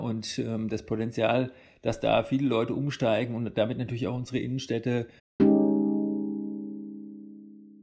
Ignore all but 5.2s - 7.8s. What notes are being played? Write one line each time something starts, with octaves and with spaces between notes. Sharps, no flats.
G#3 C#4 D#4 G4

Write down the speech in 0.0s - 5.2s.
Und ähm, das Potenzial, dass da viele Leute umsteigen und damit natürlich auch unsere Innenstädte